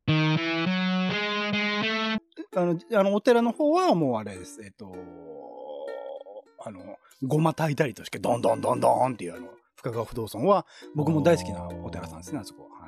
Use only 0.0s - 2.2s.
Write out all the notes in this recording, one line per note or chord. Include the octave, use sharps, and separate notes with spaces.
D#3
E3
F#3
G#3
G#3
A3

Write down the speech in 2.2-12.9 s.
あの、あの、お寺の方はもうあれです。えっと、あの、ごま炊いたりとして、どんどんどんどんっていうあの、深川不動産は、僕も大好きなお寺さんですね、あそこは。